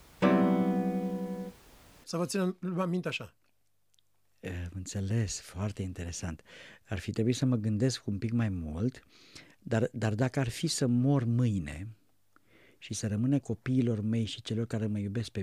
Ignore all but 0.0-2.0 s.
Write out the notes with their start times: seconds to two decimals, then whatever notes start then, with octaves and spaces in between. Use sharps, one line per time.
0.22 F#3 G3 B3 C4 E4 D5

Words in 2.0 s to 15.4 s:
Să vă ținem minte așa. Am înțeles, foarte interesant. Ar fi trebuit să mă gândesc un pic mai mult, dar, dar dacă ar fi să mor mâine și să rămâne copiilor mei și celor care mă iubesc pe